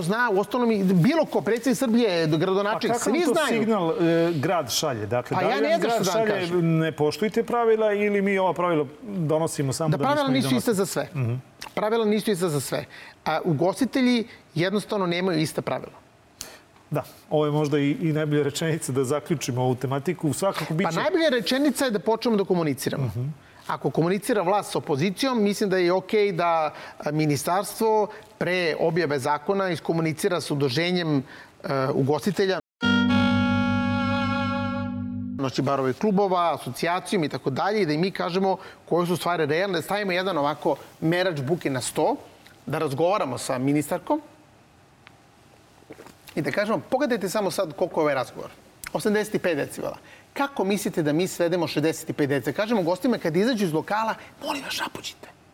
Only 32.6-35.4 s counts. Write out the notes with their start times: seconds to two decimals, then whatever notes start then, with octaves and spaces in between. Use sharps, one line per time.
32.83 G2 G3 B3 A#4
33.10 G#1 G#2 C#4